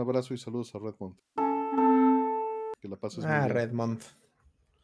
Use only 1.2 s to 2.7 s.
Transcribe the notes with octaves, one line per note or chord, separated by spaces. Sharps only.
C#4 A4
C#4
C4 A4